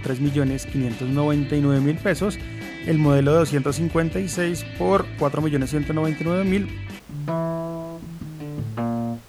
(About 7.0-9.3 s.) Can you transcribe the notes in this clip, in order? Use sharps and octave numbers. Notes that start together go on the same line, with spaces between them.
D3
E3
E3
D#3
D3
A2
A#2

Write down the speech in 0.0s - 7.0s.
3.599.000 pesos, el modelo de 256 por 4.199.000